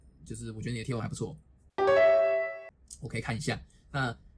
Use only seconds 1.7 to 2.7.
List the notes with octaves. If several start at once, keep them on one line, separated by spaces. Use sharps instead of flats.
G4
C#5
E5